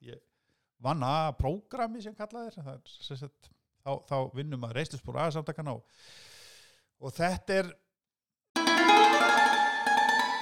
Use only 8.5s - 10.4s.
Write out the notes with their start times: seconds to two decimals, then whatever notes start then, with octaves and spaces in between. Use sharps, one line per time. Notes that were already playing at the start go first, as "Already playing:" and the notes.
8.56 E4
8.67 E4
8.77 F4
8.88 G#4
8.97 A4
9.04 C5
9.13 D5
9.20 F5
9.29 G#5
9.37 A5
9.46 G#5
9.53 A5
9.86 G#5
9.97 A5
10.09 A5
10.19 B5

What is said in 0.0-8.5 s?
Ég vann að prógrami sem kallaði þér það er þá, þá vinnum að reislusbúr aðsamtakana og, og þetta er